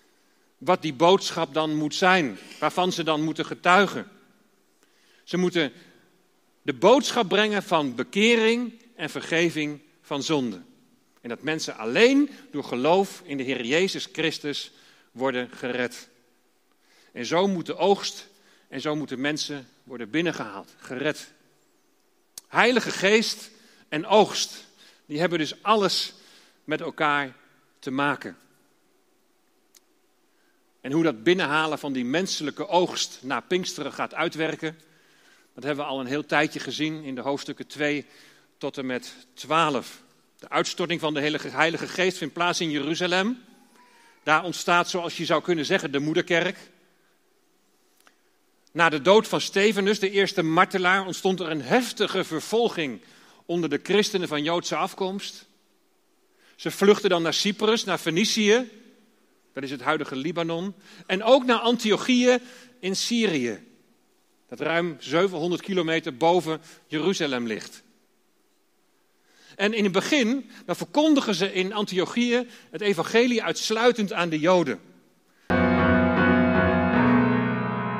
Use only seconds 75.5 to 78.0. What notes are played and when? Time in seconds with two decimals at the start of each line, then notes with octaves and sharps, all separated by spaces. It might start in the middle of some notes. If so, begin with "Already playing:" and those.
Already playing: F#2 F3 B3 F#4
75.77 F#2 F3 B3 F#4
76.16 F#2 F3 B3 F#4
76.55 F#2 F3 B3 F#4
76.93 C#2 B2 F#3 A3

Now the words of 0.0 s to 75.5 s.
wat die boodschap dan moet zijn, waarvan ze dan moeten getuigen. Ze moeten de boodschap brengen van bekering en vergeving van zonde. En dat mensen alleen door geloof in de Heer Jezus Christus worden gered. En zo moet de oogst en zo moeten mensen worden binnengehaald, gered. Heilige Geest en oogst, die hebben dus alles met elkaar te maken. En hoe dat binnenhalen van die menselijke oogst na Pinksteren gaat uitwerken, dat hebben we al een heel tijdje gezien in de hoofdstukken 2 tot en met 12. De uitstorting van de Heilige Geest vindt plaats in Jeruzalem. Daar ontstaat, zoals je zou kunnen zeggen, de moederkerk. Na de dood van Stefanus, de eerste martelaar, ontstond er een heftige vervolging onder de christenen van Joodse afkomst. Ze vluchtten dan naar Cyprus, naar Fenicië, dat is het huidige Libanon, en ook naar Antiochië in Syrië, dat ruim 700 kilometer boven Jeruzalem ligt. En in het begin, dan verkondigen ze in Antiochië het evangelie uitsluitend aan de Joden.